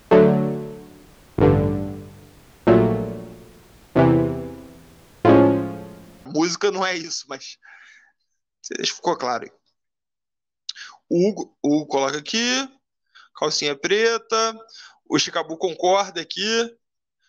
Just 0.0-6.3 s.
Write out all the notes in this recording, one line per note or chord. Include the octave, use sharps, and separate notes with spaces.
D3 F#3 A3
A1 G2 D3
A#1 A#2 F#3 A3
E2 C3 E3
A2 F3 G#3 C#4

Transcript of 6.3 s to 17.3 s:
música não é isso, mas ficou claro aí. O Hugo, o Hugo coloca aqui, calcinha preta, o Chicabu concorda aqui.